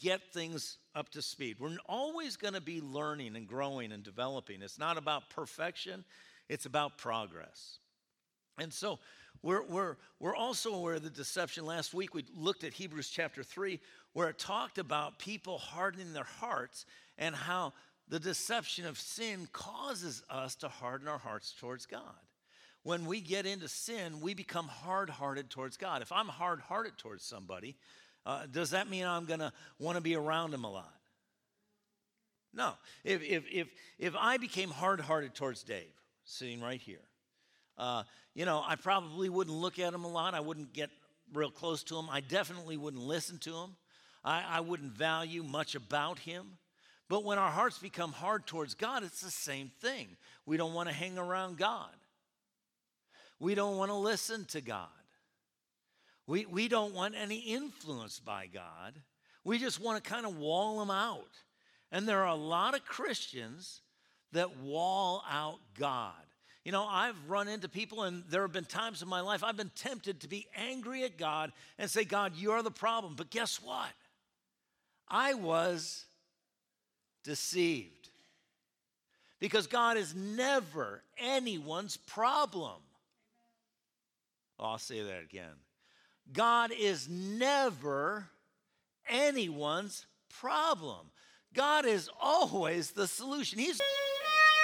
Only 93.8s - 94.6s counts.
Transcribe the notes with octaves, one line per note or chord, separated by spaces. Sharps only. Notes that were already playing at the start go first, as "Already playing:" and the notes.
Already playing: C#5
D#5